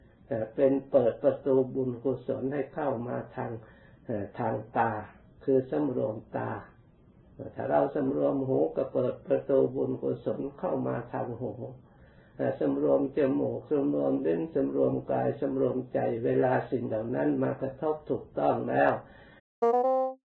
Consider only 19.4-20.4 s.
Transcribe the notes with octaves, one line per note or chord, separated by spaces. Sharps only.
A#3
B3
C4